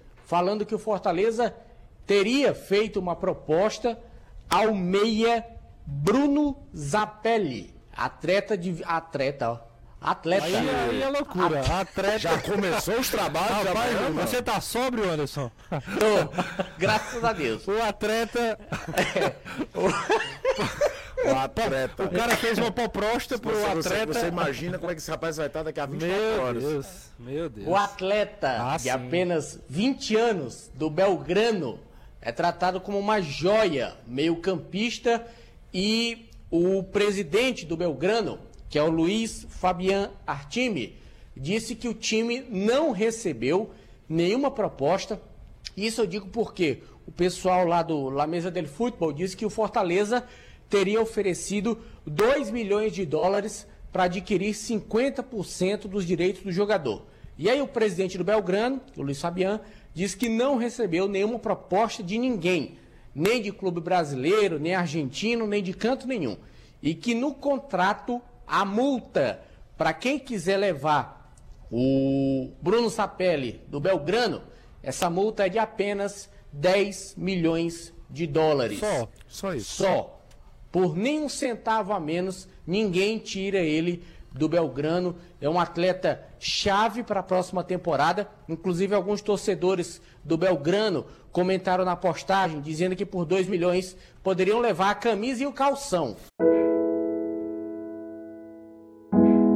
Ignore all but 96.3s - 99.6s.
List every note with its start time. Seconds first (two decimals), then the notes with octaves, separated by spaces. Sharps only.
96.39 A3 E4 G#4 B4
99.12 G#3 B3 E4